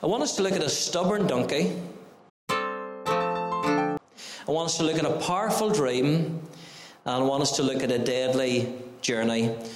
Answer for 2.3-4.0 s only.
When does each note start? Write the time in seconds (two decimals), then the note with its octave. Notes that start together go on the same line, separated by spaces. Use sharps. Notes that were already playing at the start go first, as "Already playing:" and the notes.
2.49 G3 C4 A4 C6
3.06 F3 A3 C4 A5
3.20 A5
3.35 A5
3.52 C6
3.63 D3 F3 D4 A4 A5
3.78 G5